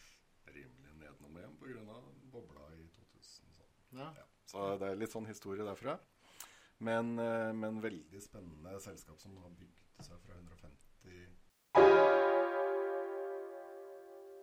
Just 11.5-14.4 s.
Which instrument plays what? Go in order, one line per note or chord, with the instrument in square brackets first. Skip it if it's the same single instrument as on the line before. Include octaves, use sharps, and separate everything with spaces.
[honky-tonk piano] F4 G4 C#5 D#5 G#5 B5